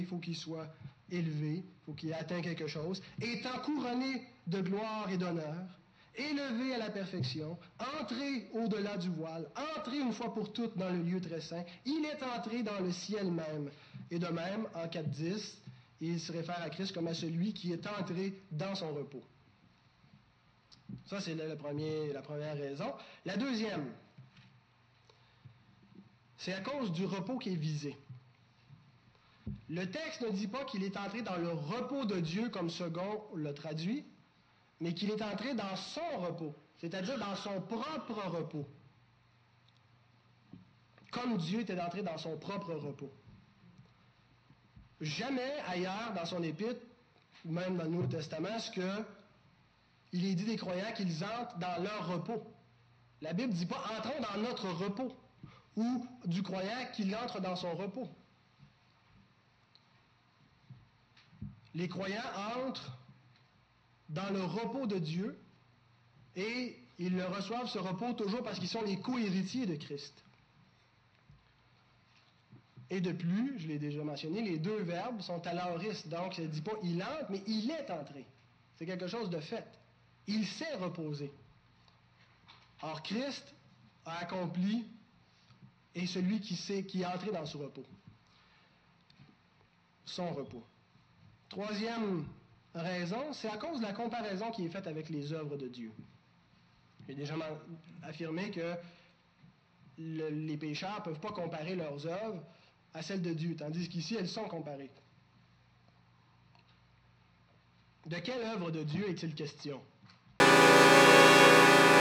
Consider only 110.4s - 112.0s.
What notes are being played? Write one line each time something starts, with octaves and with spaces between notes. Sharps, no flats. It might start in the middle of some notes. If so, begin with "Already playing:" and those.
Already playing: C#3 E3 G3 B3 D4 D5
C#5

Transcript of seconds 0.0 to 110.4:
il faut qu'il soit élevé, il faut qu'il ait atteint quelque chose, étant couronné de gloire et d'honneur, élevé à la perfection, entré au-delà du voile, entré une fois pour toutes dans le lieu très saint, il est entré dans le ciel même. Et de même, en 4.10, il se réfère à Christ comme à celui qui est entré dans son repos. Ça, c'est la première raison. La deuxième, c'est à cause du repos qui est visé. Le texte ne dit pas qu'il est entré dans le repos de Dieu comme second le traduit, mais qu'il est entré dans son repos, c'est-à-dire dans son propre repos. Comme Dieu était entré dans son propre repos. Jamais ailleurs dans son épître, même dans le Nouveau Testament, ce que il est dit des croyants qu'ils entrent dans leur repos. La Bible ne dit pas entrons dans notre repos ou du croyant qu'il entre dans son repos. Les croyants entrent dans le repos de Dieu et ils le reçoivent ce repos toujours parce qu'ils sont les co-héritiers de Christ. Et de plus, je l'ai déjà mentionné, les deux verbes sont à l'aoriste. Donc, ça ne dit pas il entre, mais il est entré. C'est quelque chose de fait. Il s'est reposé. Or, Christ a accompli et celui qui, sait, qui est entré dans ce repos. Son repos. Troisième raison, c'est à cause de la comparaison qui est faite avec les œuvres de Dieu. J'ai déjà affirmé que les pécheurs ne peuvent pas comparer leurs œuvres à celles de Dieu, tandis qu'ici, elles sont comparées. De quelle œuvre de Dieu est-il question?